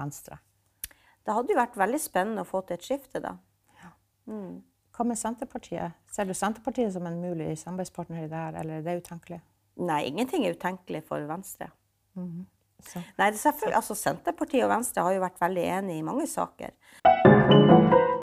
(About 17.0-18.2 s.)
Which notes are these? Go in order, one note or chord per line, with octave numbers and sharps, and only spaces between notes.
E5 F#5 G5
G#1 D2 C3 G#4 D5 A6
G1 D3 F3 G#3 D4 F#7
G1 E3 A3 F#5
B4 C5 A#5 B5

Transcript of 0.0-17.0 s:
Venstre? Det hadde jo vært veldig spennende å få til et skifte, da. Ja. Mm. Hva med Senterpartiet? Ser du Senterpartiet som en mulig samarbeidspartner i det her, eller er det utenkelig? Nei, ingenting er utenkelig for Venstre. Mm -hmm. Nei, altså Senterpartiet og Venstre har jo vært veldig enige i mange saker.